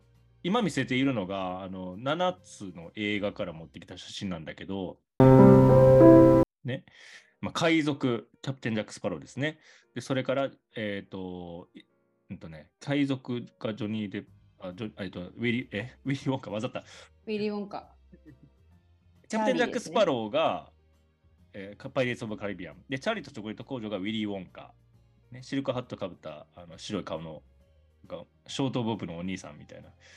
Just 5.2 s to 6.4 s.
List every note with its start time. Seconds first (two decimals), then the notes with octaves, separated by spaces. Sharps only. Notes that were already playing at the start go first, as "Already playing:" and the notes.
Already playing: C3
5.39 G3
5.69 C4
6.00 E4